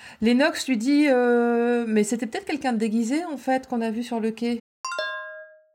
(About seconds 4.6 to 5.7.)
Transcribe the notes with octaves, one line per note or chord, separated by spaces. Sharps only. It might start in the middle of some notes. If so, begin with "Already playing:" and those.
C6
F6
D#5